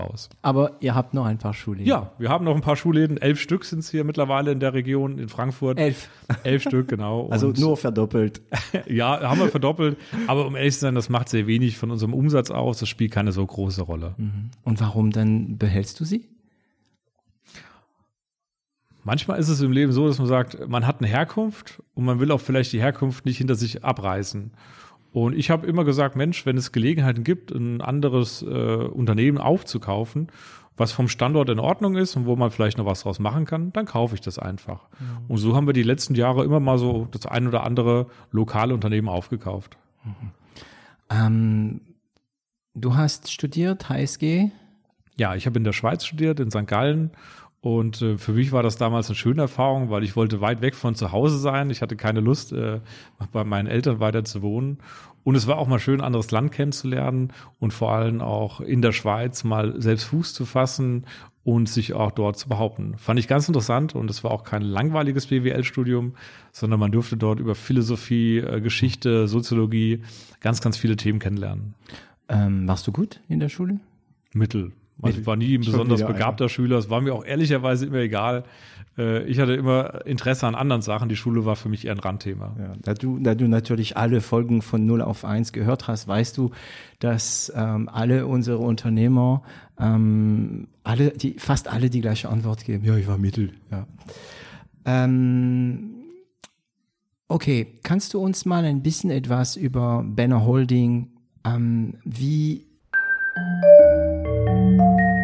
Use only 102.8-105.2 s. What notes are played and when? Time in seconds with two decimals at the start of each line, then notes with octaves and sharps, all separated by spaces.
102.94 G6
103.36 F3
103.63 D5
103.79 D#2
104.25 A2
104.47 F#3
104.79 F5
104.98 A#6